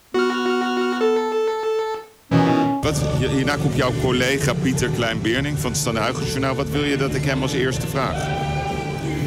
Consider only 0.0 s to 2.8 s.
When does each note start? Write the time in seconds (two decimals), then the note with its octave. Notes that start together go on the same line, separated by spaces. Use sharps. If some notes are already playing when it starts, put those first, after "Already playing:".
0.14 B3 F#4 F6
1.01 A4
2.31 B2 D#3 E3 C#4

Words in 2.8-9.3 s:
Wat, hierna komt jouw collega Pieter Klein-Beerning van het Stan Journaal. Wat wil je dat ik hem als eerste vraag?